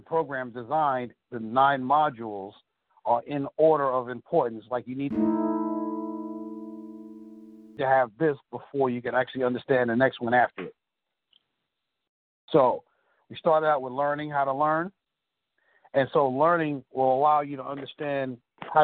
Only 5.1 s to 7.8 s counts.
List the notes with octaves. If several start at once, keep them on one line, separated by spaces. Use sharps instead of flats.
A3 D#4 E4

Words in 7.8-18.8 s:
to have this before you can actually understand the next one after it. So we started out with learning how to learn. And so learning will allow you to understand how